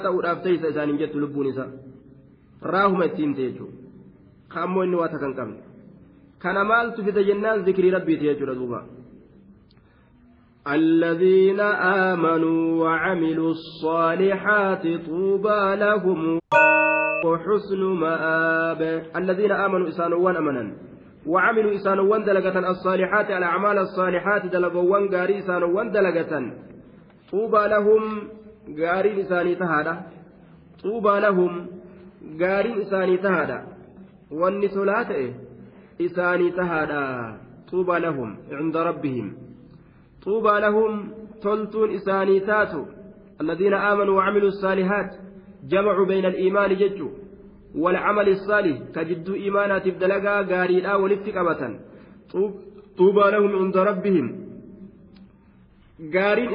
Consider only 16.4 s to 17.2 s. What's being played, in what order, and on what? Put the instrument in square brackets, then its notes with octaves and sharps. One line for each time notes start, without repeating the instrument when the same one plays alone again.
[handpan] D#3 D5 D#5 [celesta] A#5 F#6 [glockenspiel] D6 D#7 E7